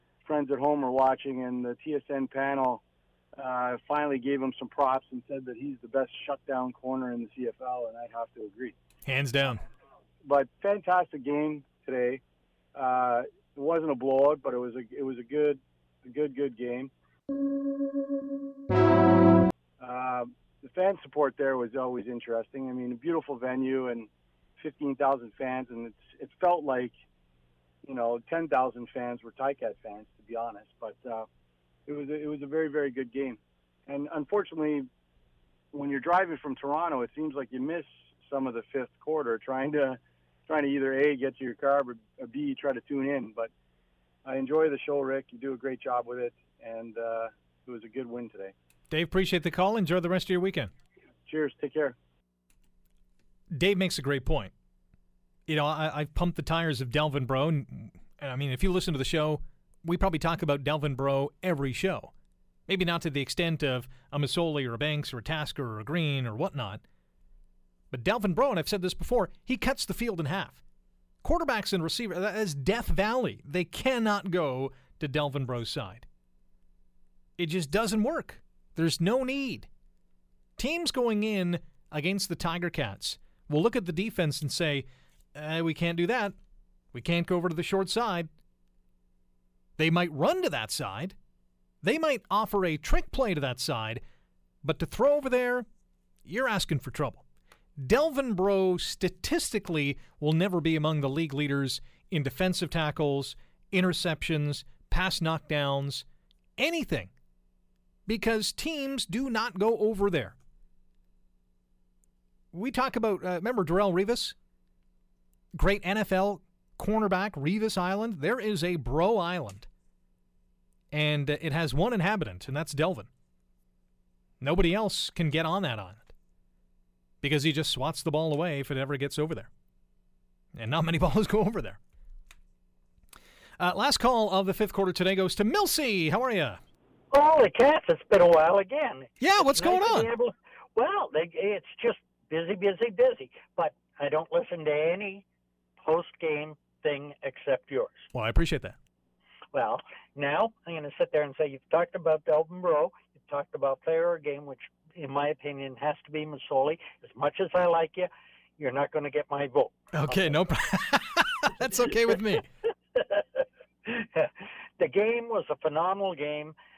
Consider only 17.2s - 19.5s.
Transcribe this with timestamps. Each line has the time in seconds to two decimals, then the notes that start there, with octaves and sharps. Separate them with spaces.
17.29 C#4
18.69 G#2 F#3 C4 E4